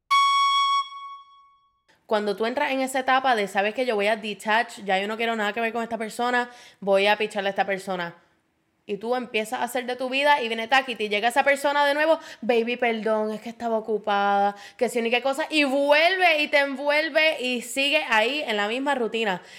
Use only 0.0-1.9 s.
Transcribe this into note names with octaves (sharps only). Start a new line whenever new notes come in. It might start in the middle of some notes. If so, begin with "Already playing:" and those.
C#6